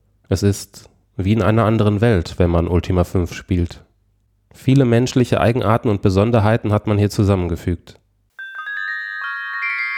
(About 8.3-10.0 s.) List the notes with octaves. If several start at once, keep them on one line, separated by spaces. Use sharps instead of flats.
G6
D#6 G6
G#6
A6
A#6
C#6 F6
A#6
C7 D7
B6 C#7
C7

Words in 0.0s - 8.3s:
Es ist wie in einer anderen Welt, wenn man Ultima 5 spielt. Viele menschliche Eigenarten und Besonderheiten hat man hier zusammengefügt.